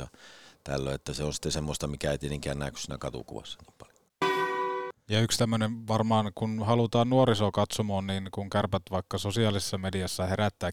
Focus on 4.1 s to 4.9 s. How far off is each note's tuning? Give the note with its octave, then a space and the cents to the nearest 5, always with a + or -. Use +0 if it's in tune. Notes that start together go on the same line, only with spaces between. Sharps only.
F#4 +45 B4 +0